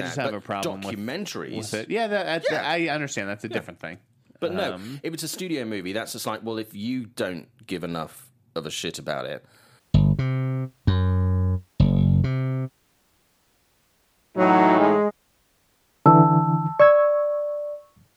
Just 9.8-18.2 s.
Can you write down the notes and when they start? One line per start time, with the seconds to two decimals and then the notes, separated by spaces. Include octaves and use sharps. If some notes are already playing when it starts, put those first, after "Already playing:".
9.94 G1
10.19 C3
10.87 F#2
11.80 F#1
12.24 C3
14.37 A2 E3 F#3 D#4
14.79 G#3
16.06 D3 E3 A5 E6
16.80 D5 C#6 E6 G#6